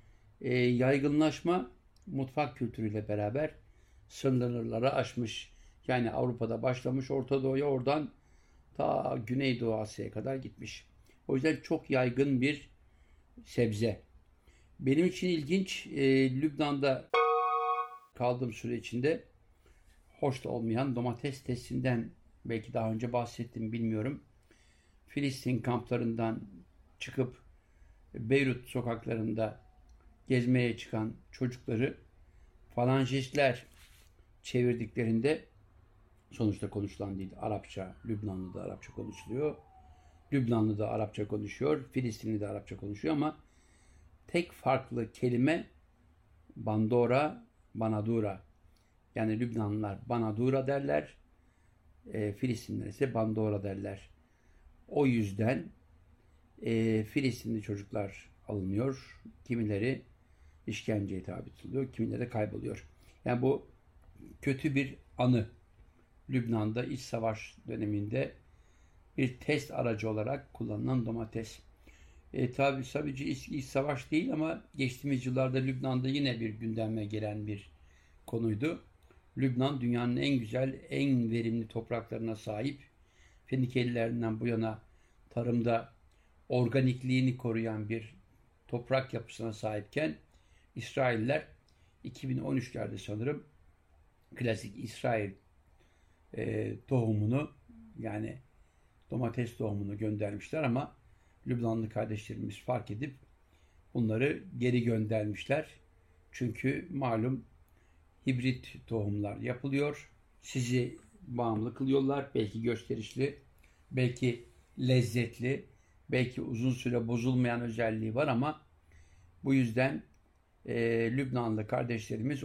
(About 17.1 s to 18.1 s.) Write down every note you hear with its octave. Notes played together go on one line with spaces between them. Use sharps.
A#4 F#5 C#6 D#6